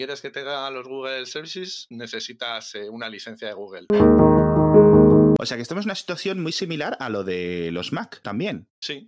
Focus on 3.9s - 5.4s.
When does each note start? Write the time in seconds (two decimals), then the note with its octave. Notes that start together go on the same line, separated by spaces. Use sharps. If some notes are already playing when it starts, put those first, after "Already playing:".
Already playing: G#3
4.00 D#2
4.19 D#3
4.38 D#3
4.56 D#3
4.74 G#3
4.93 D#2
5.11 D#2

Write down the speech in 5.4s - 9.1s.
O sea, que estamos en una situación muy similar a lo de los Mac también. Sí,